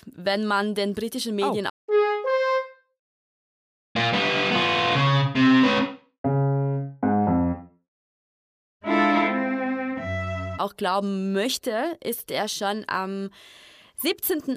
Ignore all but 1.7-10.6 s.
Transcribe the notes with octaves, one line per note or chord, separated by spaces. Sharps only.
G#4
C5
A#3 F4
G3 B3
B3 F4
C#3
C3
C#4 B4
C#3
G#2
F2
G#3 D4 E4 F4 A4
C4
F#2 E5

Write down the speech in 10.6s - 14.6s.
auch glauben möchte, ist er schon am 17.